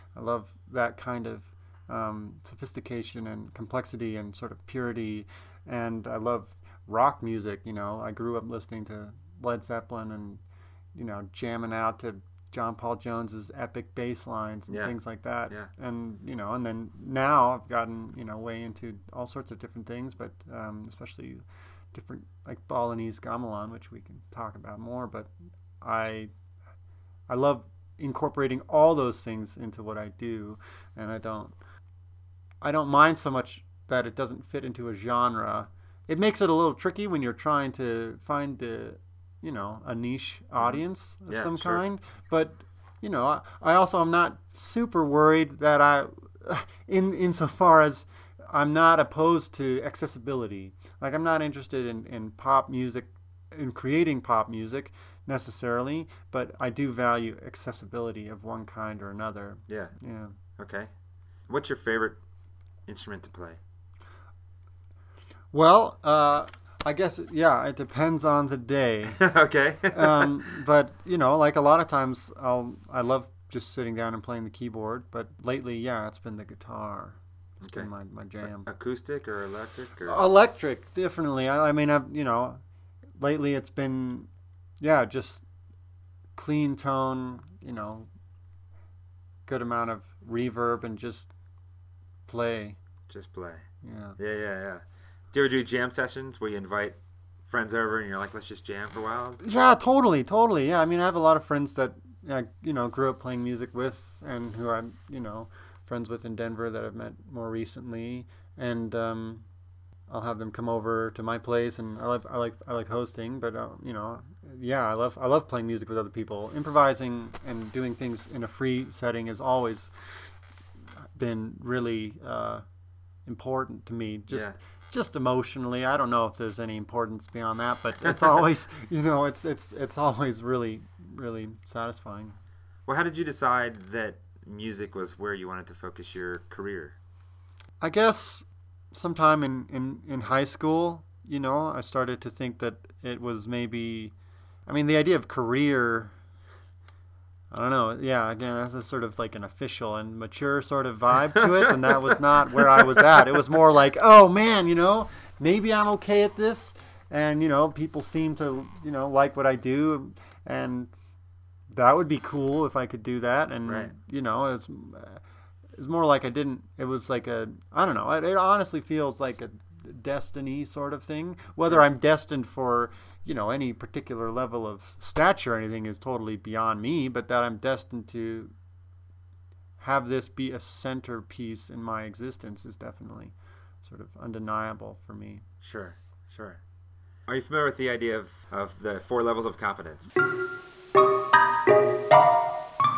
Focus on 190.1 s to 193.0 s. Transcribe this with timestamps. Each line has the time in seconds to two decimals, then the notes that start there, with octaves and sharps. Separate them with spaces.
190.16 F#4 F6
190.95 G4 D#5 C#6 D#6
191.33 A#5 B5 D#6 G6 G#6 A#6
191.67 F#4 G#4 D#5
192.11 D#5 F5 F#5 A#5 B5 D6
192.80 C#6 D6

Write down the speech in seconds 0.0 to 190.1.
I love that kind of um, sophistication and complexity and sort of purity, and I love rock music. You know, I grew up listening to Led Zeppelin and you know jamming out to John Paul Jones's epic bass lines and Yeah. things like that. Yeah. And you know, and then now I've gotten you know way into all sorts of different things, but um, especially different like Balinese gamelan, which we can talk about more. But I I love incorporating all those things into what I do, and I don't I don't mind so much that it doesn't fit into a genre. It makes it a little tricky when you're trying to find a you know a niche audience of Mm-hmm. Yeah, some sure. kind, but you know I, I also am not super worried that I in insofar as I'm not opposed to accessibility. Like I'm not interested in, in pop music in creating pop music necessarily, but I do value accessibility of one kind or another. Yeah. Yeah. Okay. What's your favorite instrument to play? Well, uh, I guess yeah, it depends on the day. okay. um, but you know, like a lot of times, I'll I love just sitting down and playing the keyboard. But lately, yeah, it's been the guitar. It's Okay. been my, my jam. Acoustic or electric or Electric, definitely. I, I mean, I've you know, lately it's been, yeah, just clean tone. You know, good amount of reverb and just play. Just play? Yeah. Yeah, yeah, yeah. Do you ever do jam sessions where you invite friends over and you're like, let's just jam for a while? Yeah, totally, totally. Yeah, I mean, I have a lot of friends that I, you know, grew up playing music with, and who I'm, you know, friends with in Denver that I've met more recently, and um, I'll have them come over to my place, and I like, I like, I like hosting, but uh, you know, yeah, I love, I love playing music with other people. Improvising and doing things in a free setting has always been really uh, important to me. Just Yeah. just emotionally. I don't know if there's any importance beyond that, but it's always you know it's it's it's always really really satisfying. Well, how did you decide that music was where you wanted to focus your career? I guess sometime in in in high school, you know, I started to think that it was maybe I mean the idea of career I don't know. Yeah, again, that's a sort of like an official and mature sort of vibe to it, and that was not where I was at. It was more like, oh man, you know, maybe I'm okay at this, and you know, people seem to, you know, like what I do, and that would be cool if I could do that. And Right. you know, it's it's more like I didn't. It was like a, I don't know. It, it honestly feels like a destiny sort of thing. Whether I'm destined for, you know, any particular level of stature or anything is totally beyond me. But that I'm destined to have this be a centerpiece in my existence is definitely sort of undeniable for me. Sure, sure. Are you familiar with the idea of, of the four levels of competence?